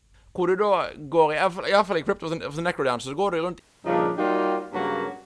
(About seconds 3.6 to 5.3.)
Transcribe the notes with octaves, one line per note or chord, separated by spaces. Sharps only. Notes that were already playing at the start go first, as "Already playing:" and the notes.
G2 A#2 C#3 F3 D4 D#4
F#3 G3 A#3 D#4 F4 G4
G2 C#3 F#3 A#3